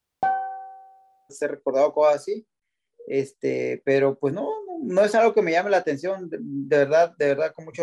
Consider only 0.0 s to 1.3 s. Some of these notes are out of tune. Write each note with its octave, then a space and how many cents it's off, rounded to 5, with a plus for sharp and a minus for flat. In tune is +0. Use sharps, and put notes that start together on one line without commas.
G5 -35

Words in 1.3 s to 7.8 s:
ser recordado, cosas así. Este, pero pues no, no, es algo que me llame la atención, de, de verdad, de verdad, con mucho